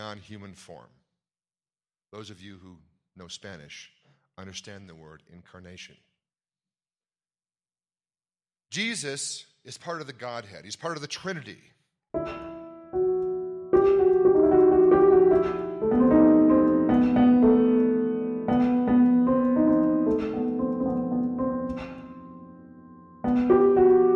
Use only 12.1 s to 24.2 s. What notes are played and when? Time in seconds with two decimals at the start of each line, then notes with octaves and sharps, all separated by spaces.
12.14 E4
12.93 F#4
13.73 G4
13.99 F#4
14.25 G4
14.34 D#4
14.43 E4
14.51 F#4
14.71 F#4
14.91 G4
15.12 F#4
15.31 E4
15.82 A3
15.91 B3
16.00 C4
16.11 D#4
16.50 C4
16.89 B3
17.16 B3
17.42 A3
18.48 B3
18.87 B3
19.27 C4
19.56 D#4
19.67 C4
20.06 A3
20.34 B3
20.59 C4
20.80 C4
20.86 B3
21.12 B3
21.38 C4
23.24 B3
23.50 G4
23.77 F#4